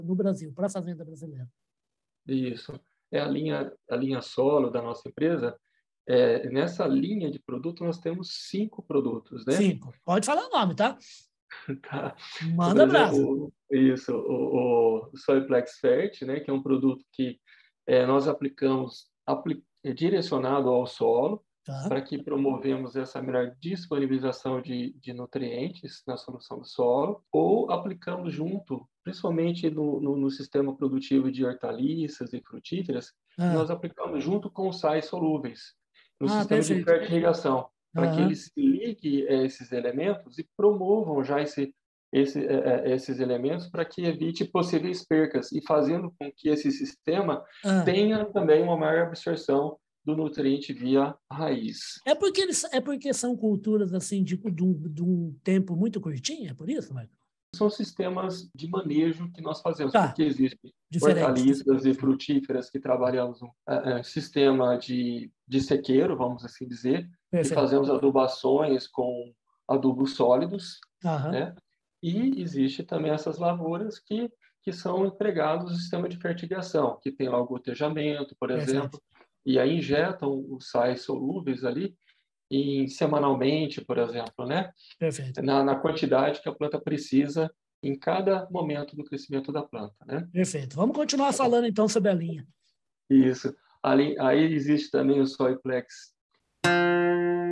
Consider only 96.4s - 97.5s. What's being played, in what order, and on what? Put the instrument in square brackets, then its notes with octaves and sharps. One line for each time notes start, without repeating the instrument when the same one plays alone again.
[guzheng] F3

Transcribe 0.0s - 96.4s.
no Brasil, para a fazenda brasileira. Isso. É a linha, a linha solo da nossa empresa, é, nessa linha de produto, nós temos cinco produtos, né? Cinco. Pode falar o nome, tá? tá. Manda abraço. Isso, o, o Soyplex Fert, né, que é um produto que é, nós aplicamos apli é direcionado ao solo, tá. para que promovemos essa melhor disponibilização de, de nutrientes na solução do solo, ou aplicamos junto, principalmente no, no, no sistema produtivo de hortaliças e frutíferas, ah. nós aplicamos junto com sais solúveis no ah, sistema perfeito. de fertirrigação, para uhum. que eles liguem eh, esses elementos e promovam já esse, esse, é, esses elementos para que evite possíveis percas e fazendo com que esse sistema uhum. tenha também uma maior absorção do nutriente via raiz. É porque eles, é porque são culturas assim de, de, um, de um tempo muito curtinho, é por isso, Marco? São sistemas de manejo que nós fazemos, tá. porque existem hortaliças e frutíferas que trabalhamos um uh, sistema de, de sequeiro, vamos assim dizer, Perfeito. e fazemos adubações com adubos sólidos, uhum. né? E existe também essas lavouras que, que são empregados no sistema de fertigação, que tem lá o gotejamento, por Perfeito. exemplo, e aí injetam os sais solúveis ali em, semanalmente, por exemplo, né? Perfeito. Na, na quantidade que a planta precisa em cada momento do crescimento da planta, né? Perfeito. Vamos continuar falando então sobre a linha. Isso. Ali, aí existe também o Soyplex,